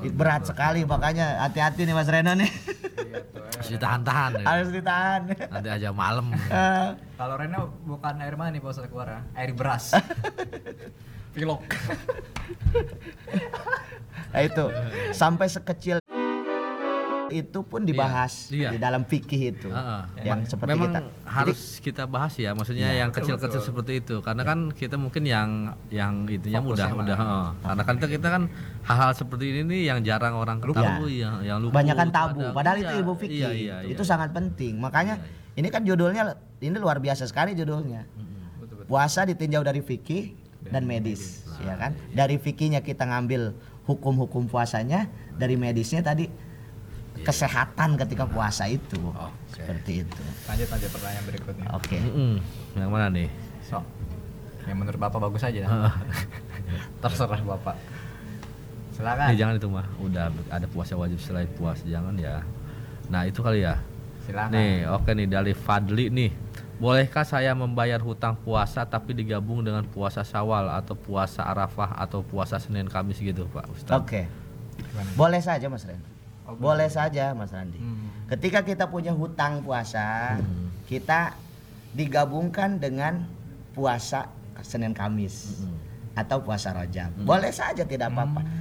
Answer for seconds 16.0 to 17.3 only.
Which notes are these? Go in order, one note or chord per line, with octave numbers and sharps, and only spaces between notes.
B3 D#4 G4 B4
C4 D#4 G4 B4 D5
C#4 E4 G4 B4